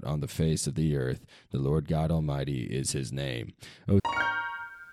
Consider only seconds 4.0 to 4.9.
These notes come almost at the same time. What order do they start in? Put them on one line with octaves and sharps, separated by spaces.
A#5 C#6 C#7 F6 G6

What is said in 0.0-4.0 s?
on the face of the earth. The Lord God Almighty is his name. O